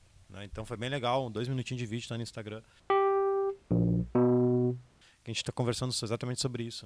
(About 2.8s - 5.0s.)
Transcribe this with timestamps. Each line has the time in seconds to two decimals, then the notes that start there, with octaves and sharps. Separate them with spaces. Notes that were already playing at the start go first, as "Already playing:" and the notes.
2.90 G4
3.71 A#1
4.15 B2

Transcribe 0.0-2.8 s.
Né? Então foi bem legal. Dois minutinhos de vídeo tá no Instagram.